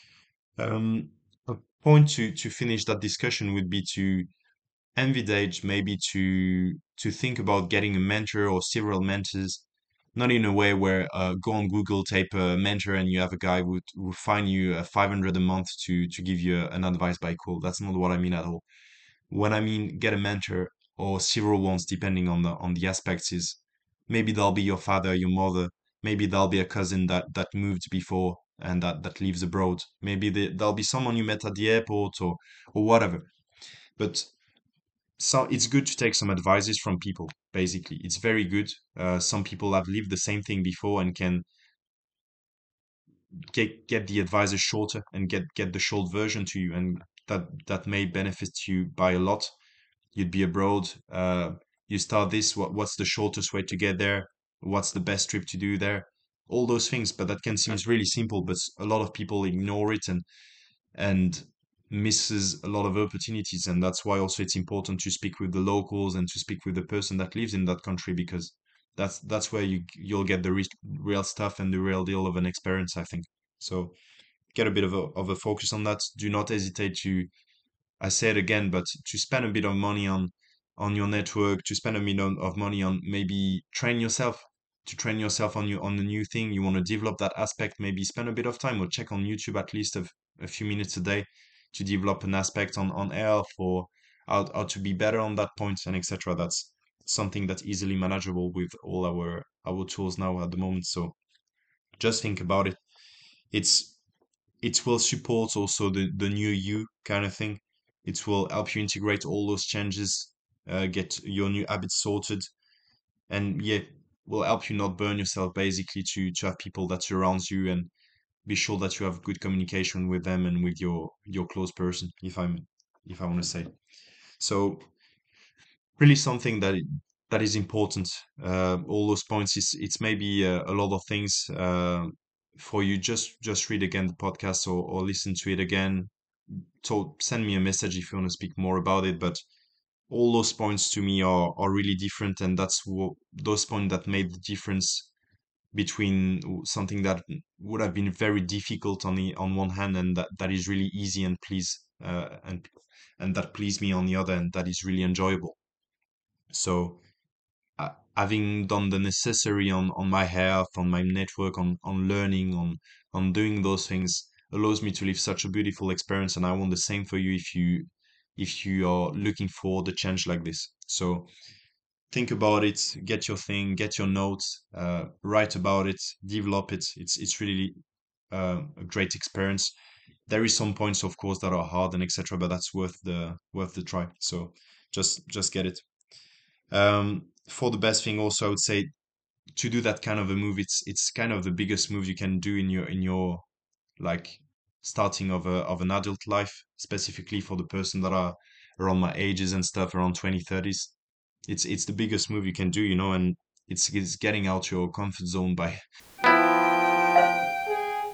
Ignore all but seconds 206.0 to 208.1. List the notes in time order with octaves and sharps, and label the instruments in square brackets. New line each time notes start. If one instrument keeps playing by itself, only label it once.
[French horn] F3 [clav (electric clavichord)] B3 E4 [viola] G5
[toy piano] C5 F5
[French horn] G#4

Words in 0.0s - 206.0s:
Um, a point to to finish that discussion would be to envisage maybe to to think about getting a mentor or several mentors not in a way where uh, go on Google, type a mentor, and you have a guy who who find you a 500 a month to to give you an advice by call. That's not what I mean at all when I mean get a mentor or several ones, depending on the on the aspects, is maybe they'll be your father, your mother, maybe they'll be a cousin that that moved before and that that lives abroad. Maybe they, there'll be someone you met at the airport or or whatever. But so it's good to take some advices from people. Basically, it's very good. Uh, some people have lived the same thing before and can get get the advisor shorter and get get the short version to you, and that that may benefit you by a lot you'd be abroad. Uh, you start this. What what's the shortest way to get there? What's the best trip to do there? All those things, but that can seem really simple, but a lot of people ignore it and and misses a lot of opportunities. And that's why also it's important to speak with the locals and to speak with the person that lives in that country because that's that's where you you'll get the re- real stuff and the real deal of an experience. I think so. Get a bit of a of a focus on that. Do not hesitate to I say it again, but to spend a bit of money on on your network, to spend a bit of money on maybe train yourself, to train yourself on your on the new thing you want to develop that aspect. Maybe spend a bit of time or check on YouTube at least a, a few minutes a day to develop an aspect on on health or how, how to be better on that point and etc. That's something that's easily manageable with all our our tools now at the moment. So just think about it. It's it will support also the the new you kind of thing it will help you integrate all those changes, uh, get your new habits sorted, and yeah, will help you not burn yourself basically to to have people that surrounds you and be sure that you have good communication with them and with your your close person. If I'm if I want to say so, really something that that is important. Uh, all those points. It's it's maybe a, a lot of things. Uh, for you just just read again the podcast or, or listen to it again so send me a message if you want to speak more about it. But all those points to me are are really different, and that's what those points that made the difference between something that would have been very difficult on the on one hand, and that, that is really easy and please uh, and and that please me on the other, and that is really enjoyable. So uh, having done the necessary on on my health, on my network, on on learning, on on doing those things allows me to live such a beautiful experience and i want the same for you if you if you are looking for the change like this. So think about it get your thing get your notes uh, write about it develop it. It's it's really uh, a great experience. There is some points of course that are hard and etc but that's worth the worth the try. So just just get it. Um, for the best thing also i would say to do that kind of a move it's it's kind of the biggest move you can do in your in your like starting of a of an adult life, specifically for the person that are around my ages and stuff, around 20, 30s. It's it's the biggest move you can do, you know, and it's it's getting out your comfort zone by